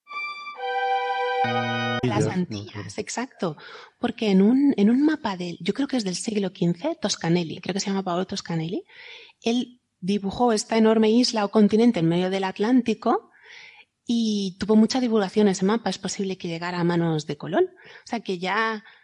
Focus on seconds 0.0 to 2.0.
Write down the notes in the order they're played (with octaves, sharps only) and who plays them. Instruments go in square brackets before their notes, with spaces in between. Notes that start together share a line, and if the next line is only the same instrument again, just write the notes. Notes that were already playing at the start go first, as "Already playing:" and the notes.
[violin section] D6
B4 G5
[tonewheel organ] A#2 D#5 F#5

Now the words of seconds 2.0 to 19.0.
A las Antillas, exacto. Porque en un, en un mapa del, yo creo que es del siglo XV, Toscanelli, creo que se llama Paolo Toscanelli, él dibujó esta enorme isla o continente en medio del Atlántico y tuvo mucha divulgación ese mapa. Es posible que llegara a manos de Colón. O sea que ya